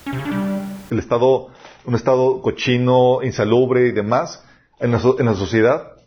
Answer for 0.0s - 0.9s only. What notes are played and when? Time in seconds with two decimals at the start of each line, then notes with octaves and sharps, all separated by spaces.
0.06 C#4
0.13 C3
0.19 C#3
0.25 D4
0.32 G3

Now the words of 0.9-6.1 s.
el estado, un estado cochino, insalubre y demás en la, sociedad,